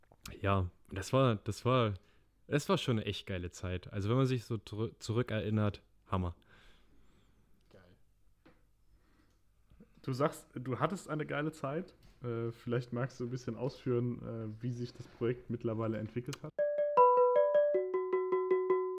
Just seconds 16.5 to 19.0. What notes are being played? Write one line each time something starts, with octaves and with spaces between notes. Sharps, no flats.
D5
D5
B4 B5
B4
D5
D5
F#4
F#4
F#4
F#4
F#4
F#4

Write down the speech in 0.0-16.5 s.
ja, das war, das war es war schon eine echt geile Zeit. Also wenn man sich so zurückerinnert, Hammer. Geil. Du sagst, du hattest eine geile Zeit. Äh, vielleicht magst du ein bisschen ausführen, äh, wie sich das Projekt mittlerweile entwickelt hat.